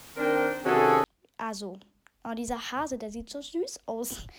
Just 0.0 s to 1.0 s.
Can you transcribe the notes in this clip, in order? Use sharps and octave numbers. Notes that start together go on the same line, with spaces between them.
D#3 C4 D4 A#4 C5 G5
C3 D#3 C#4 F#4 G#4 A4